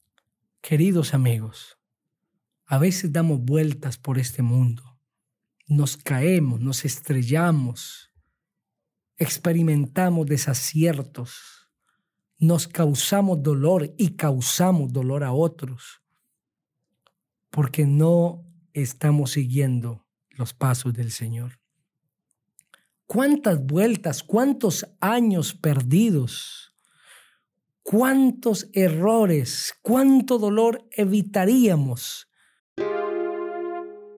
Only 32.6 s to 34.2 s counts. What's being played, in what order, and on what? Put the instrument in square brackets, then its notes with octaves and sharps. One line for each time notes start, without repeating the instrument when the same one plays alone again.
[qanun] G#3 G4 [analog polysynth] F4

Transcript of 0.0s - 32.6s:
Queridos amigos, a veces damos vueltas por este mundo, nos caemos, nos estrellamos, experimentamos desaciertos, nos causamos dolor y causamos dolor a otros porque no estamos siguiendo los pasos del Señor. ¿Cuántas vueltas, cuántos años perdidos, cuántos errores, cuánto dolor evitaríamos